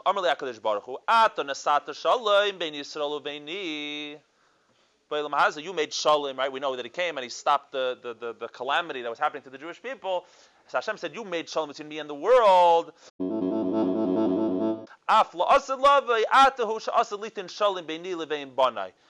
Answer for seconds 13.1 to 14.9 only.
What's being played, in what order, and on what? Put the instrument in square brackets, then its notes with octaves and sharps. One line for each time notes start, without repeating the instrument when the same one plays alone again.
[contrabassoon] F#2
A2
F#2
A2
F#2
A2
F#2
A2
F#2
A2
F#2
A2
F#2
A2